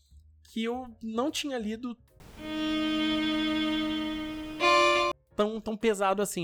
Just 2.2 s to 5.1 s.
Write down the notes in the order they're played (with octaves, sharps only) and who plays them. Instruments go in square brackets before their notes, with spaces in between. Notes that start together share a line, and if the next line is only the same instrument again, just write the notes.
[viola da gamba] A3 D#4
[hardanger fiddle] F4 D5